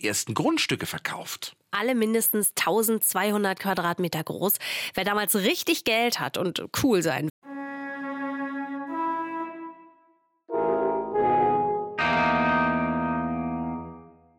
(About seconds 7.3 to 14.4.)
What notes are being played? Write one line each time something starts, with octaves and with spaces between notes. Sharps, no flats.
C#4
E4
A1 E4 F4 G4 G#4 A#4
G#1 F2 B2 F#4 G#4
E2 A#3 D#4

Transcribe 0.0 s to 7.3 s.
ersten Grundstücke verkauft. Alle mindestens 1200 Quadratmeter groß. Wer damals richtig Geld hat und cool sein